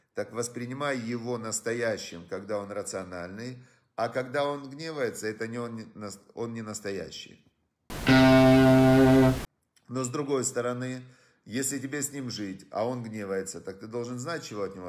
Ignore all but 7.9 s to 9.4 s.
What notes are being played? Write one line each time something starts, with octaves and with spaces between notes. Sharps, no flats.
C3